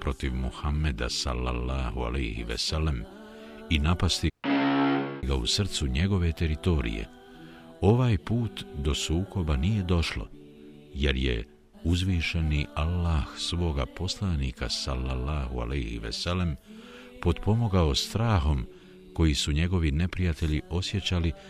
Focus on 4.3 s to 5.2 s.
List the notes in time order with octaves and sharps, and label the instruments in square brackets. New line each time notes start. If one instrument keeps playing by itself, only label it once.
[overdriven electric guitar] C#3 G#3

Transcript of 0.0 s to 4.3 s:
protiv Muhammeda sallallahu alaihi veselem i napasti